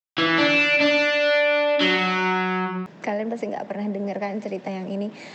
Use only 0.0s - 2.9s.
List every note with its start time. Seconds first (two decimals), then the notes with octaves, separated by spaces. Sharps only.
0.18 E3
0.38 D4
0.80 D4
1.81 F#3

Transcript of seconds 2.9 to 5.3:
kalian pasti nggak pernah dengar kan cerita yang ini.